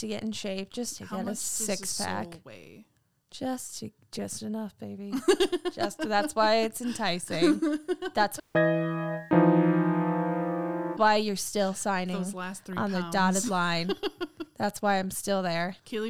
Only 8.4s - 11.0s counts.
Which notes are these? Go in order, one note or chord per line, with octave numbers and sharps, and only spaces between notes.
E3 D#5 G#6 A#6
E3 F3 D#4